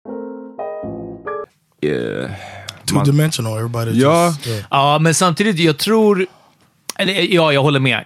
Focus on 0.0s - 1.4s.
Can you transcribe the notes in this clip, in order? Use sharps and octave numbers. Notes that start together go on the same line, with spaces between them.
A3 C4 A#4
G#4 A#4 D#5 G5 B5
A1 F3
G#4 A4 D5 D6 G#6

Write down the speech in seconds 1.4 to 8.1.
eh, man- Two-dimensional. Everybody Ja. just... Yeah. Ja, men samtidigt, jag tror... Eller, ja, jag håller med.